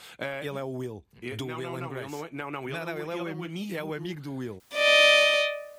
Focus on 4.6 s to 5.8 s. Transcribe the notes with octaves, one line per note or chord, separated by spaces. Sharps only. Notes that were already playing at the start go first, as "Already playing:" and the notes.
D5 D#5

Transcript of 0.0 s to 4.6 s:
Eh, Ele é o Will, eh, do não, Will não, and não, Grace. ele não, é, não, não, ele, Não, não, é, o- ele é o ele ami- é o amigo do Will.